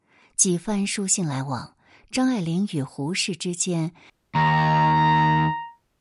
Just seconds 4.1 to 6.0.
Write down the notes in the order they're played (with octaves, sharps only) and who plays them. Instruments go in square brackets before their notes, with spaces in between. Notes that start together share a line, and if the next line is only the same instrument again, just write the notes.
[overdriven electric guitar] D#2 [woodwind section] A#5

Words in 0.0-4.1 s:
几番书信来往。张爱玲与胡适之间